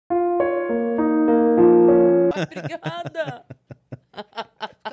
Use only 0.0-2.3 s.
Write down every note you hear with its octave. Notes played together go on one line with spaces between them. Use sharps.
F4
C#5
A#3
D#4
A#3
F3
C#4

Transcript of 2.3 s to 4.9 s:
ai, obrigada. Fica